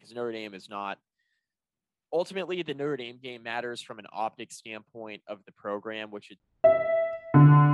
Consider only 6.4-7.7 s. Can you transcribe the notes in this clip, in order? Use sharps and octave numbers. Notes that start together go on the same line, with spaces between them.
E5
D3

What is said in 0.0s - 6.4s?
Because Notre Dame is not ultimately the Notre Dame game matters from an optic standpoint of the program, which at